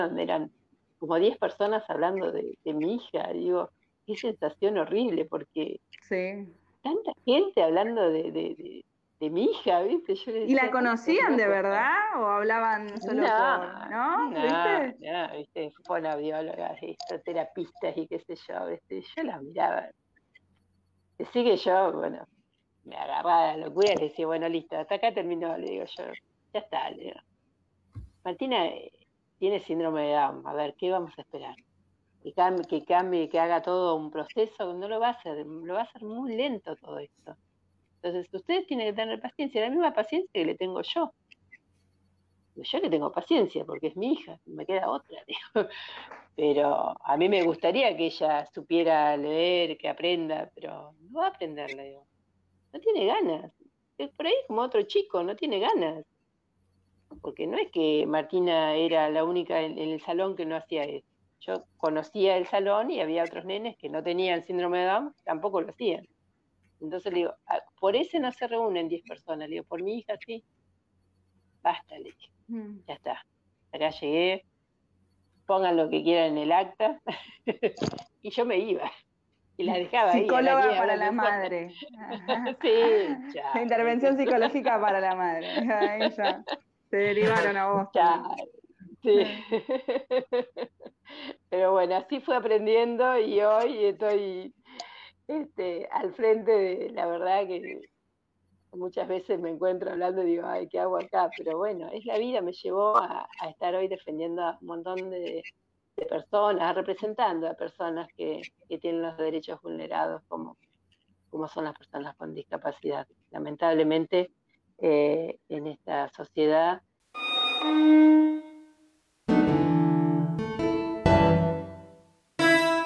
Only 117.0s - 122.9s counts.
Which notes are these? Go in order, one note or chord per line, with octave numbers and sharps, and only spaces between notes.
D#6
D#4
F#3 A3 B3 D4 D#4
D3 E3
A3
E4 A4
F#2 E3 G3 B4 E5 A5
E4